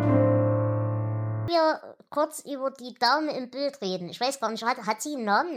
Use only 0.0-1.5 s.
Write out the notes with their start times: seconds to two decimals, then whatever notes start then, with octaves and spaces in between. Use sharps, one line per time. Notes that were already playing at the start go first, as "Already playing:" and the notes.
Already playing: A2 F3 D4
0.09 C4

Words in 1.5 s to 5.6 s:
wir kurz über die Dame im Bild reden? Ich weiß gar nicht, hat, hat sie einen Namen?